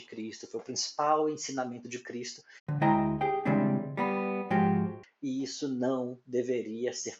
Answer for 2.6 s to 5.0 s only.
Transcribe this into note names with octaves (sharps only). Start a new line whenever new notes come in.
D3
D2 G#3 E4 D#5 G5 A#5
G4 G#4 G5
C#3 E3 G3 G#3 C4 D4
G3 B3 B5
G#2 F3 G#3 F#4 G4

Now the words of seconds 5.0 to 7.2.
e isso não deveria ser